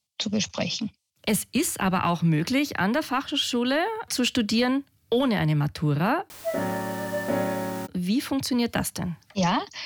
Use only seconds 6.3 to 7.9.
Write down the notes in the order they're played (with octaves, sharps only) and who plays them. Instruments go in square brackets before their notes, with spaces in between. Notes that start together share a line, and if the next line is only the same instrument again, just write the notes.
[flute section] E5
[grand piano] A2 F#3 C#4 [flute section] D5
[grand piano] A2 F#3 C#4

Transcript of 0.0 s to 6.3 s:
zu besprechen. Es ist aber auch möglich, an der Fachhochschule zu studieren ohne eine Matura.